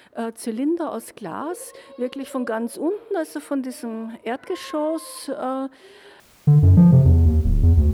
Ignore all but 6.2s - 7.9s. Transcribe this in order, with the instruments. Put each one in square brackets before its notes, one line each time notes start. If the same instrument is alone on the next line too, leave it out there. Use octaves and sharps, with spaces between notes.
[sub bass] D3
F#2
F3
C3
E2
D#2
D1
E2
D2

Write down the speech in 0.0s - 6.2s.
äh, Zylinder aus Glas wirklich von ganz unten, also von diesem Erdgeschoss äh,